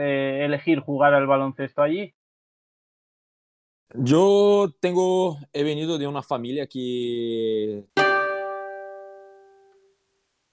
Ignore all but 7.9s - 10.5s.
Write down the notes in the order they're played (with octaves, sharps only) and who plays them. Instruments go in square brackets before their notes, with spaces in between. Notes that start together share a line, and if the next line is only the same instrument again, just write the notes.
[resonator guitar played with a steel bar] G4 D5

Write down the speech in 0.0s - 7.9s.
eh, elegir jugar al baloncesto allí? Yo tengo, he venido de una familia que